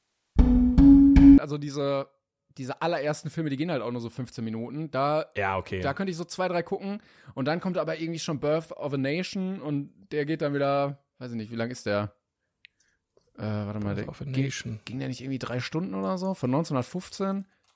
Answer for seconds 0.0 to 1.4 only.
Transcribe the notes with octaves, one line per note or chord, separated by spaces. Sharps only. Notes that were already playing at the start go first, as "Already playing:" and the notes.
B3
C#4
C#4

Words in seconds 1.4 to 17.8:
Also diese, diese allerersten Filme, die gehen halt auch nur so 15 Minuten. Da, Ja, okay. da könnte ich so zwei, drei gucken. Und dann kommt aber irgendwie schon Birth of a Nation und der geht dann wieder, weiß ich nicht, wie lang ist der? Äh, warte mal, der ging, ging der nicht irgendwie drei Stunden oder so? Von 1915?